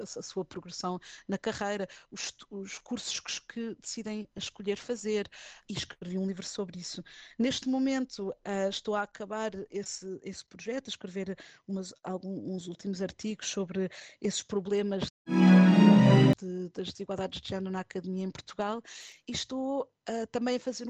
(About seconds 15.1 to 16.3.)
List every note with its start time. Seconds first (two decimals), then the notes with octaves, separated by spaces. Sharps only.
15.25 D3 F#3 B3 E4 G#5
15.59 D3 F3 G#3 A#5
15.91 C3 D#3 G3 C4 B5